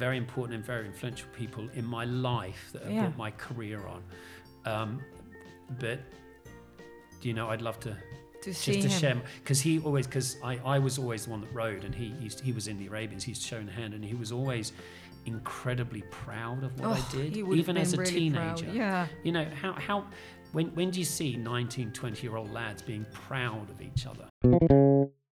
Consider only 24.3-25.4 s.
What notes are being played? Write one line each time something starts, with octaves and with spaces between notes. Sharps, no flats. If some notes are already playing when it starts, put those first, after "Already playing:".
B2
F3
E3
C#3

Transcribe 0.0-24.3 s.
very important and very influential people in my life that have Yeah. built my career on. Um, but do you know, I'd love to To see just to him. share because he always because I, I was always the one that rode, and he used, he was in the Arabians. he's used to show in hand, and he was always incredibly proud of what Oh, I did, he would have even as a really proud, teenager. Yeah. You know how how when when do you see 19, 20 year old lads being proud of each other?